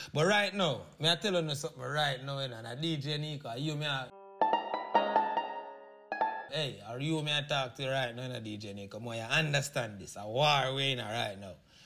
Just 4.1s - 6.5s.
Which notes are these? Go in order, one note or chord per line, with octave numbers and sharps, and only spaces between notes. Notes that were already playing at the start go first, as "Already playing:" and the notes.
Already playing: G3
A5
A#5
B5
F3 G#3 C#4 A#5
A5
A#5
G#5
A5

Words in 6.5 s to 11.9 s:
hey, or you me I talk to you right now, know, DJ Nicco, more you understand this, a war we in a right now.